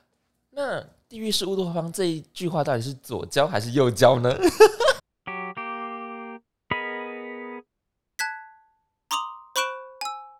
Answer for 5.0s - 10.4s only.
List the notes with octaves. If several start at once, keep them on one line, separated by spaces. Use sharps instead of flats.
F#3 G4
A#3 G4
B3 G#4 A#4 D#5 B5
A5 F#6 G#6 B6
A#5 C6 D6 D#6 F7 F#7
C5 B5 C#6 F#6 D7 E7
G#5 E6